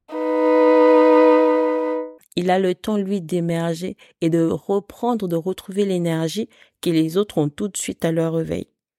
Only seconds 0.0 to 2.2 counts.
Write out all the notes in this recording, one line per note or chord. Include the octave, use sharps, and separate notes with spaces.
D#4 B4